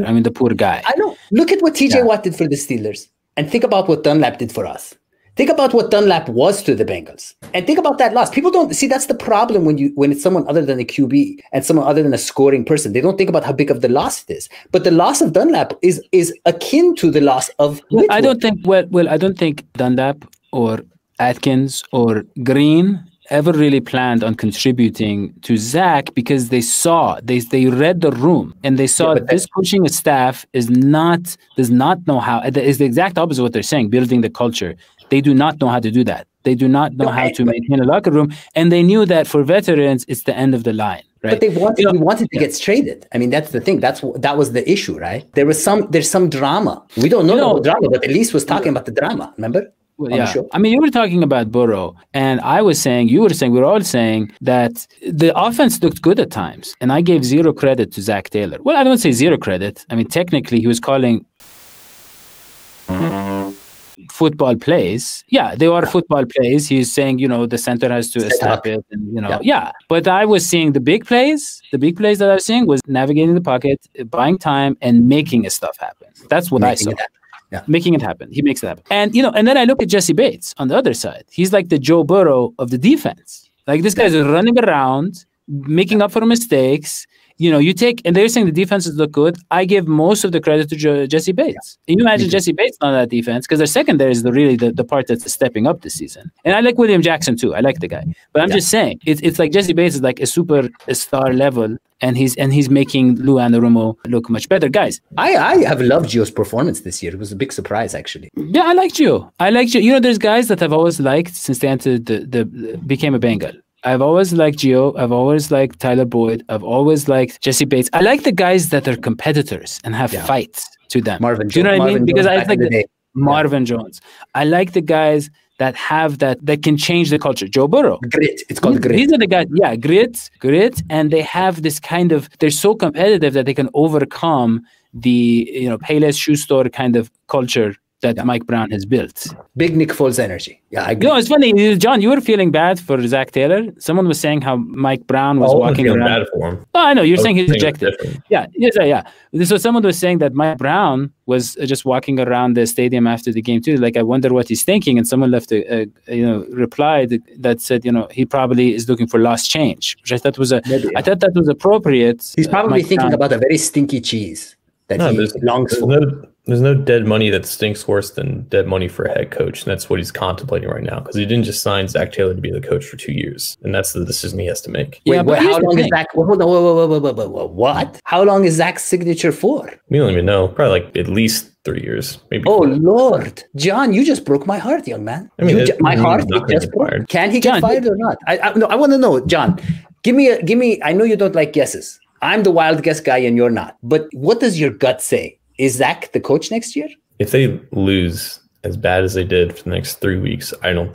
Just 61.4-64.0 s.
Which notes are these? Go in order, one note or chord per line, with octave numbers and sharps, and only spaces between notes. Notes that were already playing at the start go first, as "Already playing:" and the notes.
F#2
E3
G2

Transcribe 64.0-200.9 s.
football plays. Yeah, they are football plays. He's saying, you know, the center has to stop it. And, you know, yeah. yeah. But I was seeing the big plays. The big plays that I was seeing was navigating the pocket, buying time, and making stuff happen. That's what making I saw. Yeah. making it happen. He makes it happen. And you know, and then I look at Jessie Bates on the other side. He's like the Joe Burrow of the defense. Like this guy's running around, making up for mistakes. You know, you take and they're saying the defenses look good. I give most of the credit to Jessie Bates. Can you imagine Jessie Bates on that defense? Because their secondary is the really the, the part that's stepping up this season. And I like William Jackson too. I like the guy. But I'm just saying, it's it's like Jessie Bates is like a super star level, and he's and he's making Lou Anarumo look much better. Guys, I, I have loved Gio's performance this year. It was a big surprise, actually. yeah, I like Gio. I like Gio. You know, there's guys that I've always liked since they entered the, the became a Bengal. I've always liked Gio. I've always liked Tyler Boyd. I've always liked Jessie Bates. I like the guys that are competitors and have fights to them. Marvin Do you know Jones- what I mean? Marvin Because Jones I like the the-. Marvin Jones. I like the guys that have that that can change the culture. Joe Burrow. Grit. It's called grit. These are the guys, yeah, grit, grit, and they have this kind of they're so competitive that they can overcome the you know Payless shoe store kind of culture that Mike Brown has built. Big Nick Foles energy. Yeah, I agree. know, it's funny, John. You were feeling bad for Zac Taylor. Someone was saying how Mike Brown was Oh, I wasn't walking feeling around. bad for him. Oh, I know you're I saying he's saying rejected. Yeah, yes, yeah, yeah. So someone was saying that Mike Brown was uh, just walking around the stadium after the game too. Like, I wonder what he's thinking. And someone left a, a a, you know reply that, that said, you know, he probably is looking for lost change, which I thought was a. Maybe, I thought that was appropriate. He's uh, probably Mike thinking Brown. about a very stinky cheese that No, he there's, longs there's for. no there's no dead money that stinks worse than dead money for a head coach, and that's what he's contemplating right now because he didn't just sign Zac Taylor to be the coach for two years, and that's the decision he has to make. Wait, Yeah, but wait, here's how long is. Zac? Well, hold on, whoa, whoa, whoa, whoa, whoa, whoa, what? How long is Zac's signature for? We don't even know. Probably like at least three years, maybe. Oh four. Lord, John, you just broke my heart, young man. I mean, You ju- my heart it just get broke. Can he get fired or not? I, I no, I want to know, John. Give me a, give me. I know you don't like guesses. I'm the wild guess guy, and you're not. But what does your gut say? Is Zac the coach next year? If they lose as bad as they did for the next three weeks, I don't